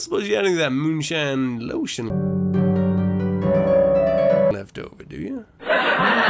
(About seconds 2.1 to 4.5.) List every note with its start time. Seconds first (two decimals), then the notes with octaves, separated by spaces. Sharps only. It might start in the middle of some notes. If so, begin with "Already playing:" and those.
Already playing: G2 D3 F#3 G4
2.54 G2 D3 F#3 G4
2.76 A#4
2.97 G4
3.19 B4
3.41 C#2 C#3 E3 G3 C#5
3.54 D5
3.67 C#5
3.95 E5
4.07 D5
4.18 C#5
4.29 C#3 E3 G3 B4